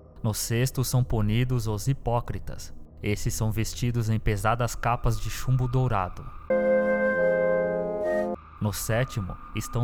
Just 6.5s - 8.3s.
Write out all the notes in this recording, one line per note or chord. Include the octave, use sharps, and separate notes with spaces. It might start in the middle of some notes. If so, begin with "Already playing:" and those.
Already playing: F2 F3 G#3 C5
F2 F3 G#3
F2 F3 G#3 D#5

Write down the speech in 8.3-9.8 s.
No sétimo estão